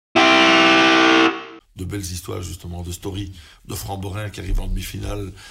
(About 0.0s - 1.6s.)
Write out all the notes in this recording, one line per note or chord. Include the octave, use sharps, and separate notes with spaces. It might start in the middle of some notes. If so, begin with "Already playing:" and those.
E4 G4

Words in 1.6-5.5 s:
de belles histoires justement, de story, de Framborin qui arrive en demi-finale,